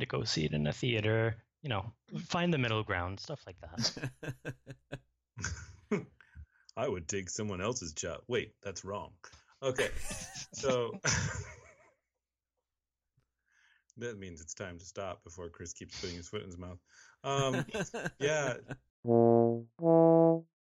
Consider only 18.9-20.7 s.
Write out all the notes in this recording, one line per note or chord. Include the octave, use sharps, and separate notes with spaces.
A#2
E3